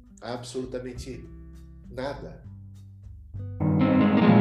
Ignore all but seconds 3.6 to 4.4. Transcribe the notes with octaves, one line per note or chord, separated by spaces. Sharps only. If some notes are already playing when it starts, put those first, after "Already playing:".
Already playing: G2 D#3
C4
G#3
A#3
A#2 F3 G#3